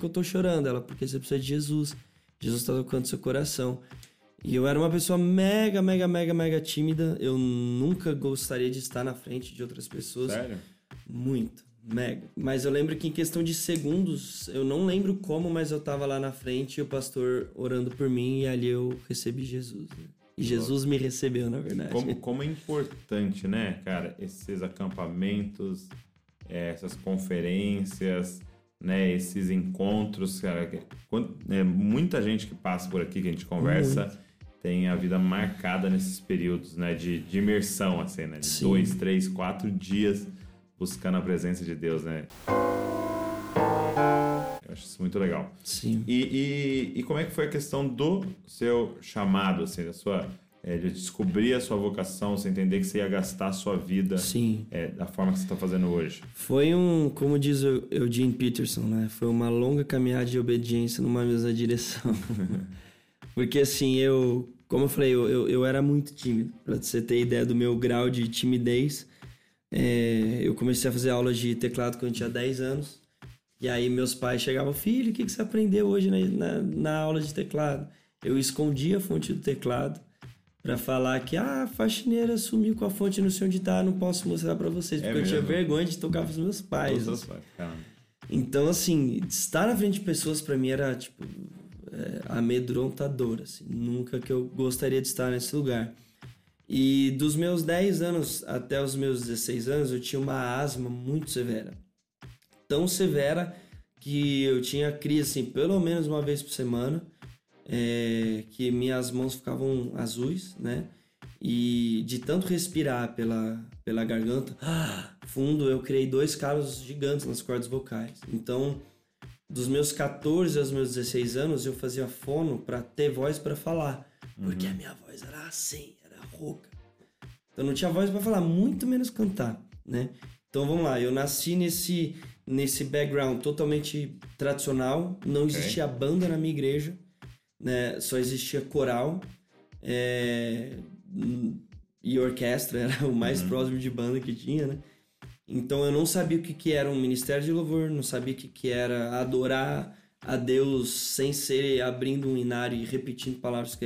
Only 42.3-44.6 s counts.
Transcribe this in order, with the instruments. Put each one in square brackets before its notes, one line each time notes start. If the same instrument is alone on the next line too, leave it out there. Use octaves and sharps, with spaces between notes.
[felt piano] G#1 B4 C6 [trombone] C#4
[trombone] E4
[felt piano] A1 A5 [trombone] D#3
[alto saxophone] D3 [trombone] F4 [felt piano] G#5
[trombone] C4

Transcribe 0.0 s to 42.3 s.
eu tô chorando? Ela, porque você precisa de Jesus. Jesus está tocando seu coração. E eu era uma pessoa mega, mega, mega, mega tímida. Eu nunca gostaria de estar na frente de outras pessoas. Sério? Muito. Mega. Mas eu lembro que em questão de segundos, eu não lembro como, mas eu tava lá na frente e o pastor orando por mim e ali eu recebi Jesus. Né? E Jesus me recebeu, na verdade. Como, como é importante, né, cara, esses acampamentos, é, essas conferências, né, esses encontros, cara. Quando, é, muita gente que passa por aqui, que a gente conversa, Muito. tem a vida marcada nesses períodos, né, de, de imersão, assim, né, de Sim. dois, três, quatro dias buscando a presença de Deus, né?